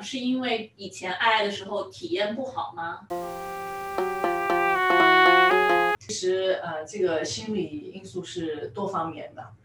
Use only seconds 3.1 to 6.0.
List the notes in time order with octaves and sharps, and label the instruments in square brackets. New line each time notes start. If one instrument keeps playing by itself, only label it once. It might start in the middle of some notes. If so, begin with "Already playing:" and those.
Already playing: [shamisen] F3
[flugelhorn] G4
[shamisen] F#3
F3
F3
[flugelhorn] F#4
[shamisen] F3
E3
F3
[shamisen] F#3 [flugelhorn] G#4
[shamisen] F3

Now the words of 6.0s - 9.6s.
其实呃，这个心理因素是多方面的。